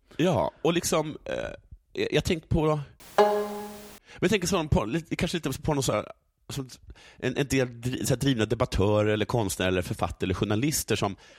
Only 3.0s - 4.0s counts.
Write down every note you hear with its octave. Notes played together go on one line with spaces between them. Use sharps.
G#3 G#4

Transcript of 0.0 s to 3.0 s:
Ja, och liksom, eh, jag, jag tänker på, men